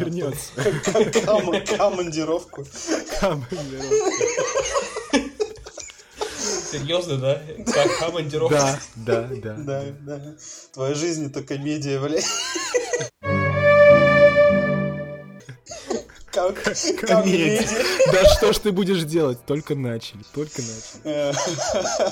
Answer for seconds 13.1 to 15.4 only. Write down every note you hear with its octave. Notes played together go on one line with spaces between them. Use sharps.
G2 D3 G3 C#5
D5
E2 C#3 E3 G3
E2 D3 G3